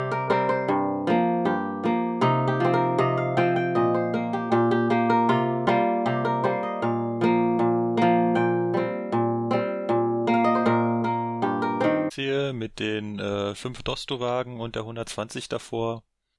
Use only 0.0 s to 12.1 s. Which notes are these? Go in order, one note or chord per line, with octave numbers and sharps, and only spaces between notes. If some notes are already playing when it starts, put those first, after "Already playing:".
Already playing: C3 G3 G4
A#4
G3 C4 A#4
C5
G2
F3 A#3
G2 G4
F3 A#3
C3 D#4
G4
F3 C4
A#4
C3 D#5
F5
F3 C4 G5
G5
A#2 D#5
C5
A#3 A#4
G4
A#2 G4
G4
A#3 G4
A#4
C3 F4
G3 A#3 F4
C3 G4
A#4
G3 A#3 C5
D#5
A#2 F5
F3 A#3
A#2
F3 A#3
A#2 G5
G3 C4
A#2
G3 C4
A#2
A#3
F5
D#5
C5
A#2 A#4
A#3 A#4
G2 G4
A#4
D#3 C4 C5